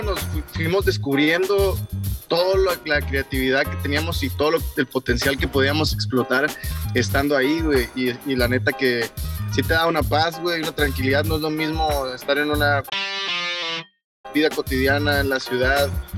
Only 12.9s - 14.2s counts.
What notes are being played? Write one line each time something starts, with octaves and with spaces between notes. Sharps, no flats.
G3
F3
E3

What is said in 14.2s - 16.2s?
vida cotidiana en la ciudad